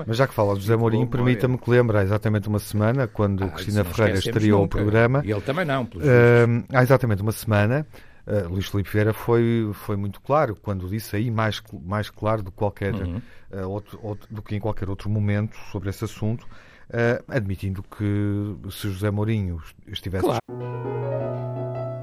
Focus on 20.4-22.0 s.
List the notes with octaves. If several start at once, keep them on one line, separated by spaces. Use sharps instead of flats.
B2
B4
A#4
B2 G#4
A#4
C#5
D#5
B2 E5
E5
B2 E5
E5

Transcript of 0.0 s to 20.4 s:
Mas já que fala de José Mourinho, permita-me que lembre há exatamente uma semana, quando ah, Cristina Ferreira estreou o programa. E ele também não, uh, Há exatamente uma semana. Uh, Luís Filipe Vieira foi, foi muito claro quando disse aí, mais, mais claro do, qualquer, uhum. uh, outro, outro, do que em qualquer outro momento sobre esse assunto, Uh, admitindo que se José Mourinho estivesse claro.